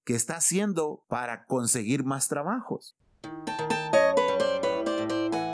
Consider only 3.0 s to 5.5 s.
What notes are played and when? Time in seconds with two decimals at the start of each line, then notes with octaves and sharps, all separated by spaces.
3.24 D#3
3.47 G5 A5
3.59 D#3
3.70 G5 A5
3.93 F#2 C#5 D#5
4.17 B4 C#5
4.28 G3
4.40 C5 D5
4.63 A2 B4 C#5
4.86 C5 D5
4.98 A2
5.09 C5 D5
5.32 E3 F#5 G#5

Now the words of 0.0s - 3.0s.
¿Qué está haciendo para conseguir más trabajos?